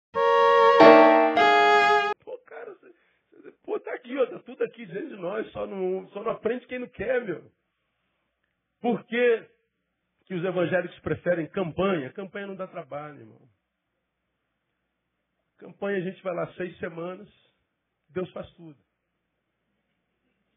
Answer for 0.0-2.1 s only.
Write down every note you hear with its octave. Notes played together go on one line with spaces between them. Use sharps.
A#4 C#5
D#3 A#3 D4 E5 G5 A5
G#4 F5